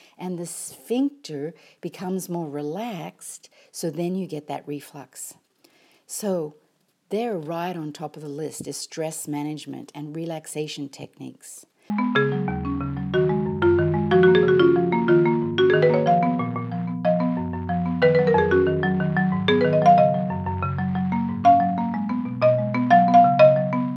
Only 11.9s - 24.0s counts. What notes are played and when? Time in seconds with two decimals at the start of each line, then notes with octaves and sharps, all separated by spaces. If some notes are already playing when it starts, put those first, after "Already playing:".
Already playing: G#3
11.98 B3
12.15 C#3 G#4
12.32 F#3
12.48 D#2
12.65 C#4
12.81 C#3
12.97 F#3
13.14 D#3 F#4
13.29 G#3
13.46 F#2
13.62 F#2 F4
13.78 D#3
13.94 G#3
14.11 F3 F#4
14.23 A#3 F#4
14.35 G#4
14.43 C#3
14.48 F#4
14.60 C#4 F4
14.76 F3
14.92 A#3
15.08 D#3 F4
15.26 A#3
15.42 G#2
15.58 C#4 F#4
15.70 D#3 G#4
15.82 B4
15.90 A#3 C#5
16.06 F3 F5
16.23 B3
16.39 A#2
16.56 A#2
16.71 F3
16.87 B3
17.05 F3 D#5
17.20 B3
17.37 F#2
17.53 F#2
17.69 F3
17.86 B3
18.02 D#3 B4
18.15 F#3 B4
18.27 A#4
18.34 F2 G#4
18.51 C#4 F#4
18.67 D#3
18.83 F#3
19.00 D#3
19.17 F#3
19.32 G#2
19.48 B3 G#4
19.61 D#3 B4
19.73 D#5
19.82 F#3 F5
19.98 C#3 D#5
20.14 F#3
20.30 F#2
20.47 F#2
20.63 C#3
20.79 F#3
20.95 F#3
21.12 A#3
21.29 G#2
21.44 C#4 F5
21.60 F#3
21.78 A#3
21.94 G#3
22.09 B3
22.25 B2
22.42 B2 D#5
22.58 G#3
22.74 B3
22.91 F#3 F5
23.08 B3
23.14 F5
23.24 C#3
23.39 C#3 D#5
23.56 F#3
23.73 B3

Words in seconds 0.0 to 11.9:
and the sphincter becomes more relaxed. So then you get that reflux. So they're right on top of the list is stress management and relaxation techniques.